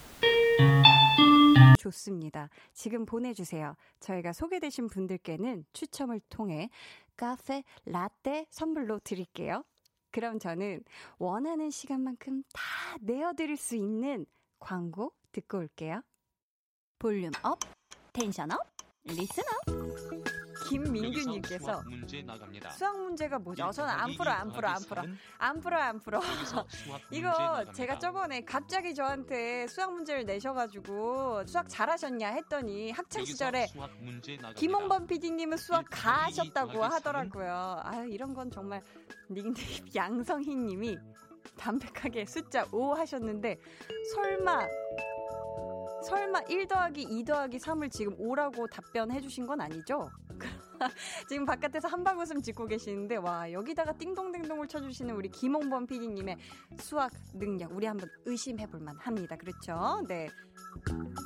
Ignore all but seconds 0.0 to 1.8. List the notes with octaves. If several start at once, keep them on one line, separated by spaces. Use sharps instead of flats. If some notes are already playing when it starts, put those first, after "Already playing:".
A#4
C#3
A5
D4
C3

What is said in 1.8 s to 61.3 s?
좋습니다. 지금 보내주세요. 저희가 소개되신 분들께는 추첨을 통해 카페 라떼 선물로 드릴게요. 그럼 저는 원하는 시간만큼 다 내어드릴 수 있는 광고 듣고 올게요. volume up, tension up, listen up. 김민규님께서 수학 문제 문제가 뭐죠? 저는 안 풀어, 안 풀어, 안 풀어. 안 풀어, 안 풀어. 이거 제가 저번에 갑자기 저한테 수학 문제를 내셔가지고 수학 잘하셨냐 했더니 학창 시절에 김홍범 PD님은 수학 가하셨다고 하더라고요. 아 이런 건 정말 닉네임 양성희님이 담백하게 숫자 5 하셨는데 설마 설마 1 더하기 2 더하기 3을 지금 5라고 답변해 주신 건 아니죠? 지금 바깥에서 한방 웃음 짓고 계시는데 와 여기다가 띵동댕동을 쳐주시는 우리 김홍범 PD님의 수학 능력 우리 한번 의심해 볼만 합니다. 그렇죠? 네.